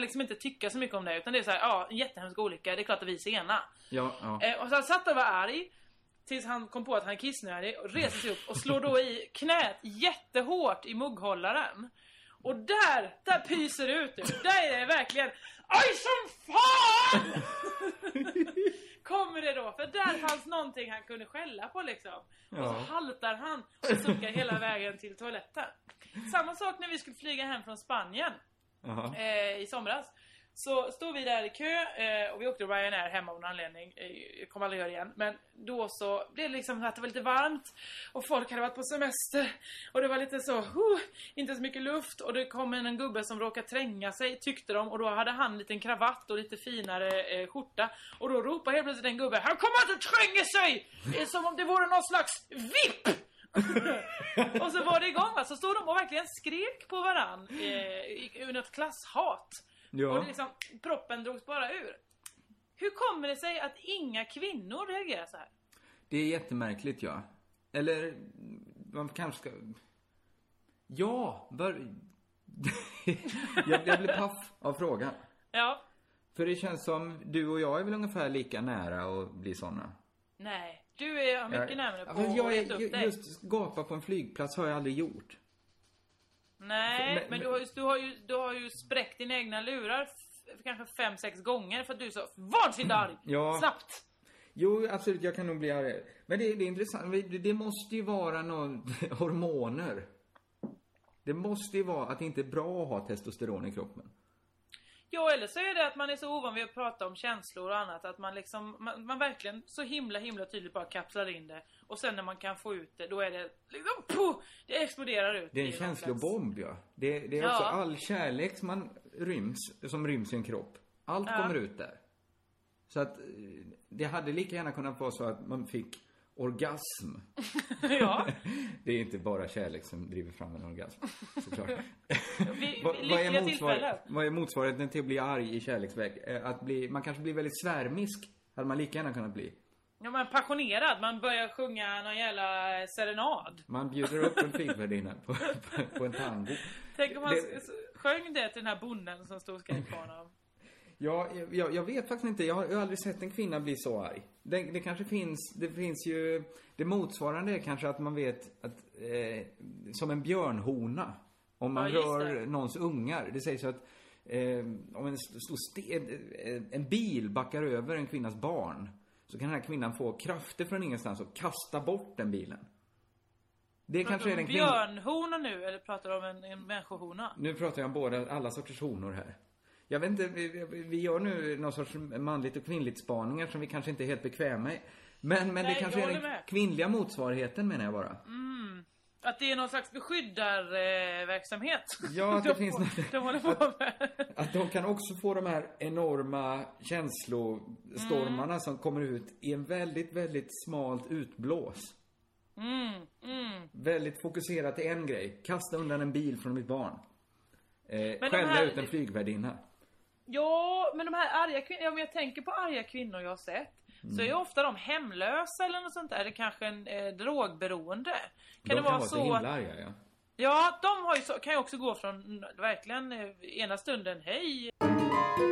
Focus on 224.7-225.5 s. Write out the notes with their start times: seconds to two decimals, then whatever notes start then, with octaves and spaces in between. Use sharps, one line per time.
224.81 A2 G#3 D4 D#4 G#4 A4
224.98 C#3 G#4 A#5
225.12 G#4 D5 F5 B5 C6
225.37 F4 B4